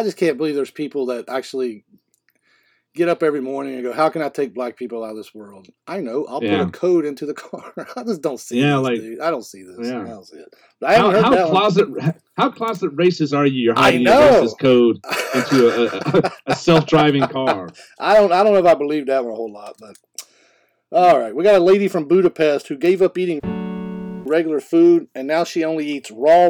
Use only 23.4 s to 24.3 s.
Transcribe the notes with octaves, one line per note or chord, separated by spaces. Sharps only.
F#3 A3 D4